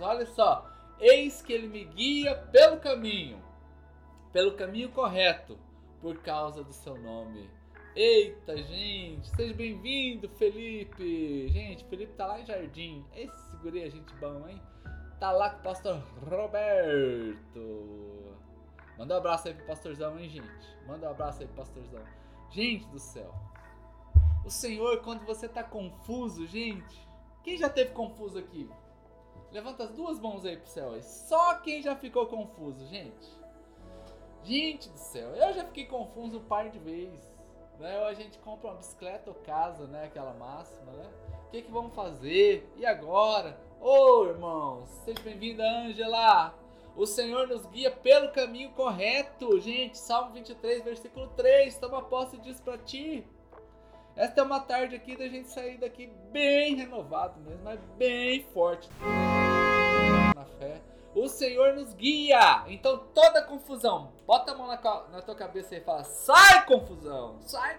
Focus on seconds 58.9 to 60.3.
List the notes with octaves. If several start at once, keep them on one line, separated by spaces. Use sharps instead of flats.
F#2 C#3 F#3 A#3 G#4 C5
D#2 C#3 F3 G#3 C4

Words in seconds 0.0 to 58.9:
Olha só, eis que ele me guia pelo caminho, pelo caminho correto, por causa do seu nome. Eita, gente, seja bem-vindo, Felipe. Gente, Felipe tá lá em Jardim. Esse guri é gente bom, hein? Tá lá com o pastor Roberto. Manda um abraço aí pro pastorzão, hein, gente? Manda um abraço aí pro pastorzão. Gente do céu. O Senhor, quando você tá confuso, gente, quem já teve confuso aqui? Levanta as duas mãos aí pro céu. Só quem já ficou confuso, gente. Gente do céu, eu já fiquei confuso um par de vezes. Né? Ou a gente compra uma bicicleta ou casa, né? Aquela máxima, né? O que, que vamos fazer? E agora? Ô oh, irmãos, seja bem-vinda, Ângela! O Senhor nos guia pelo caminho correto, gente. Salmo 23, versículo 3. Toma posse disso para ti. Esta é uma tarde aqui da gente sair daqui bem renovado mesmo, mas bem forte